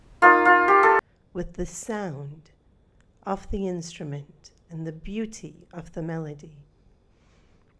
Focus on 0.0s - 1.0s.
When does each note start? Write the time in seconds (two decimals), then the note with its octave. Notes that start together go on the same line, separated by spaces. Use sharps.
0.22 A#3 D#4 F4
0.45 F4
0.68 G4
0.83 A4